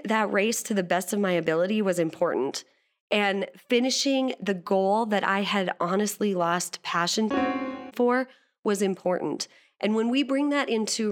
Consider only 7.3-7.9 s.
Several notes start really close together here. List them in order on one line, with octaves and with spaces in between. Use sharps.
C#4 F#4 C4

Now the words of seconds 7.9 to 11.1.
for was important. And when we bring that into